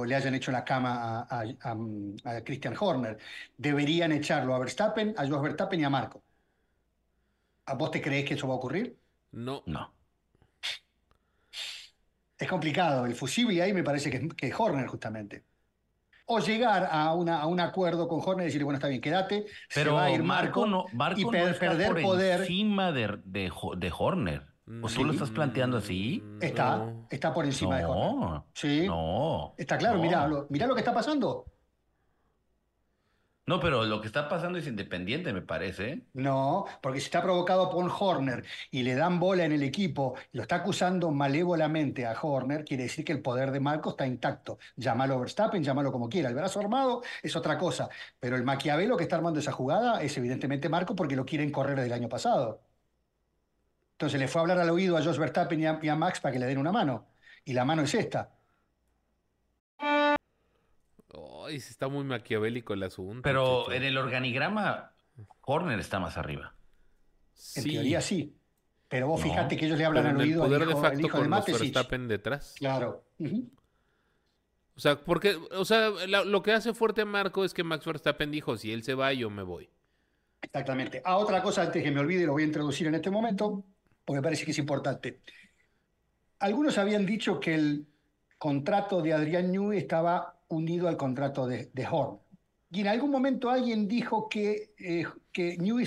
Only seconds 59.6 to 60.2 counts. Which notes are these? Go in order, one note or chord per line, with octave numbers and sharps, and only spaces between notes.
D4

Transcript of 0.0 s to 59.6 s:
le hayan hecho la cama a, a- a- a Christian Horner. Deberían echarlo a Verstappen, a Jos Verstappen y a Marco. ¿A vos te crees que eso va a ocurrir? No. No. Es complicado. El fusible ahí me parece que es, que es Horner justamente. O llegar a, una, a un acuerdo con Horner y decirle, bueno, está bien, quédate, se Pero va a ir Marco, Marco, no, Marco y no per- está perder por poder. encima de, de, de Horner. ¿O tú lo Sí. estás planteando así? Está, No. está por encima de Horner. No, Sí. no. Está claro, no. mirá, lo, mirá lo que está pasando. No, pero lo que está pasando es independiente, me parece. ¿eh? No, porque si está provocado por Horner y le dan bola en el equipo, lo está acusando malévolamente a Horner, quiere decir que el poder de Marco está intacto. Llámalo Verstappen, llámalo como quiera. El brazo armado es otra cosa, pero el maquiavelo que está armando esa jugada es evidentemente Marco porque lo quieren correr desde el año pasado. Entonces le fue a hablar al oído a Jos Verstappen y a Max para que le den una mano. Y la mano es esta.